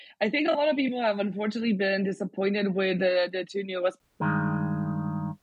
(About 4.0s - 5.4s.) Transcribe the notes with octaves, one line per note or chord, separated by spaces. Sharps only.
G2 D#3 G#3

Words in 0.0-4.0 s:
I think a lot of people have unfortunately been disappointed with the, the two newest